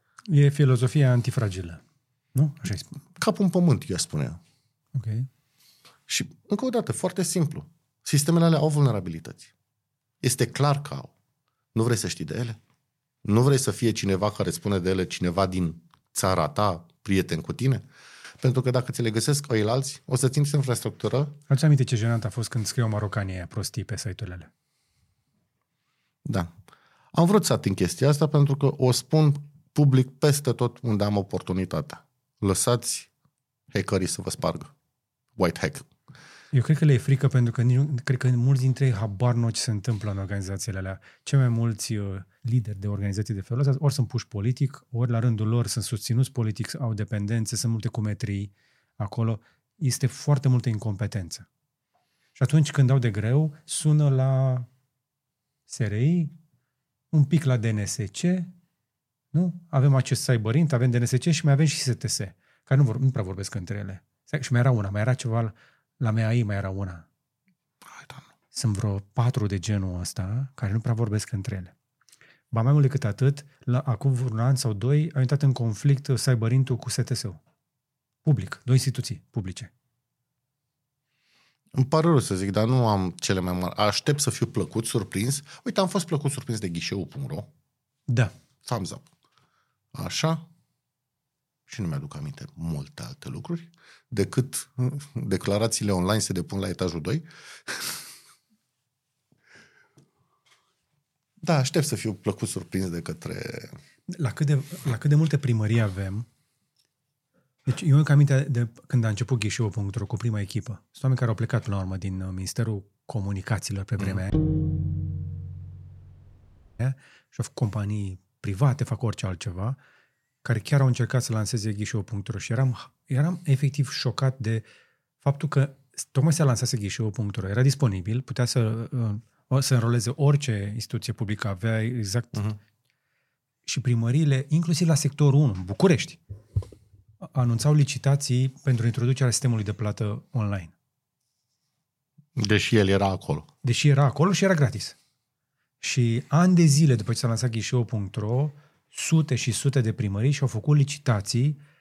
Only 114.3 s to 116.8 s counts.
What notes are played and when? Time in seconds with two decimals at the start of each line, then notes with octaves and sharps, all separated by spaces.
114.32 F#1 D#3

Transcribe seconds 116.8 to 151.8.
aia și au făcut companii private, fac orice altceva, care chiar au încercat să lanseze ghișeu.ro și eram, eram efectiv șocat de faptul că tocmai se lansase ghișeu.ro, era disponibil, putea să, uh, să înroleze orice instituție publică, avea exact... Uh-huh. Și primăriile, inclusiv la sectorul 1, București, anunțau licitații pentru introducerea sistemului de plată online. Deși el era acolo. Deși era acolo și era gratis. Și ani de zile după ce s-a lansat ghișeu.ro, sute și sute de primării și-au făcut licitații